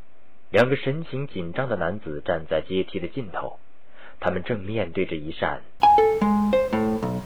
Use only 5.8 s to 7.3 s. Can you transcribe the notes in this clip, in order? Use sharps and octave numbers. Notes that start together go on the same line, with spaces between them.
G#5
A4
G#3
C5
A2
B1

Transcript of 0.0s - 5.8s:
两个神情紧张的男子站在阶梯的尽头，他们正面对着一扇